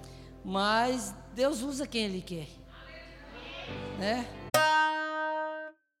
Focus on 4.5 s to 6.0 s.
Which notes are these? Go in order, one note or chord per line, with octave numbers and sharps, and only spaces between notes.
D#4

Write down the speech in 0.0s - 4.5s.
Mas Deus usa quem Ele quer, né?